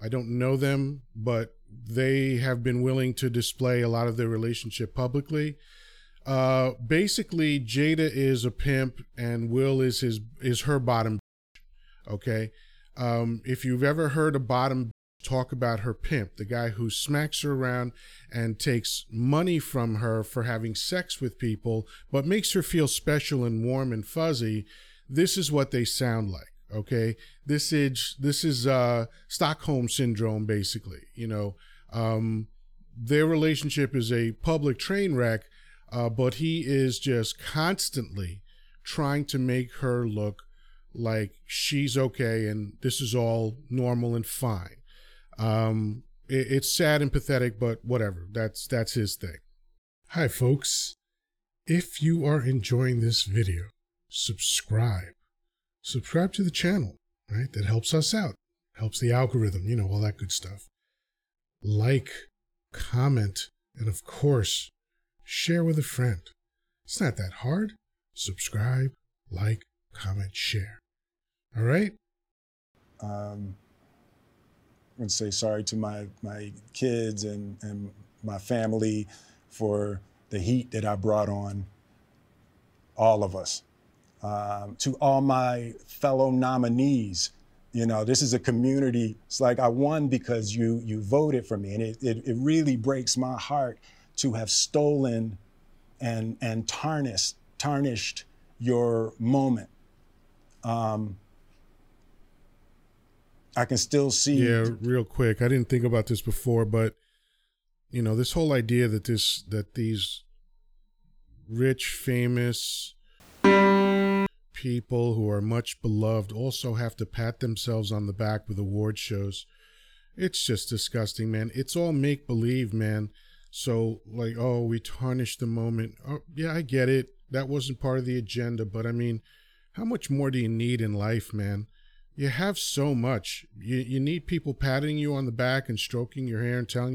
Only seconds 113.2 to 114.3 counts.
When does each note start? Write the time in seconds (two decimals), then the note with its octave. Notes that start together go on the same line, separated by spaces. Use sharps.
113.44 G3